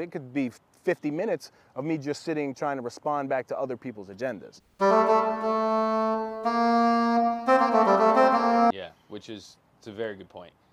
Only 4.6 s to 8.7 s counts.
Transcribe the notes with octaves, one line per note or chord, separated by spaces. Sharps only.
G3
A3
A3
A3
A#3
C4
A#3
A3
G3
A3
C4
A#3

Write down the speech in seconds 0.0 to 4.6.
it could be 50 minutes of me just sitting trying to respond back to other people's agendas.